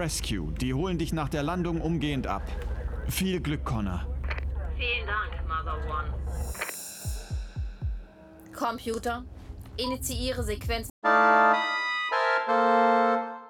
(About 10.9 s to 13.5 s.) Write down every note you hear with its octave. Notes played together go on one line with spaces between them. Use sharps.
A3 D#4 E4 D5 F5 A5
B5 D#6
A#4 C5 E5 G#5 A5 F6
A#3 A4 C5